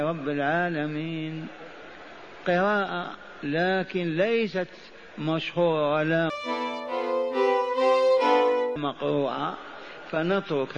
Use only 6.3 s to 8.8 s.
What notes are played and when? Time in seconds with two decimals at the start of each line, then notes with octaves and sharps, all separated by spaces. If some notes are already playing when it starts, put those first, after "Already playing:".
Already playing: D5
6.44 B3 E4 A4
6.88 B3 F4 A4 C5
7.31 C4 G4 B4
7.75 C4 G4 C5
8.19 B3 D4 F4 A4 B4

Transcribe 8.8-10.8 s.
مقروءة. فنترك